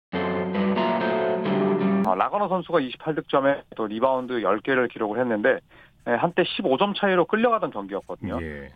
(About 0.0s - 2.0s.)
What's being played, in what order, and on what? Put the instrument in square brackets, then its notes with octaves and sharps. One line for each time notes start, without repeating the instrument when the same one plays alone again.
[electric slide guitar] F#2 F#3 C4 A4 C5
F#3 G3 B4
F#3 A#3 F4 F#4 E5 A#5
F#3 A3 C5
D3 F#3 G3 D4 E4 G4
G3 C#4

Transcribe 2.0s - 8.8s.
아, 라건아 선수가 28득점에 또 리바운드 10개를 기록을 했는데 에, 한때 15점 차이로 끌려가던 경기였거든요. 예. 에,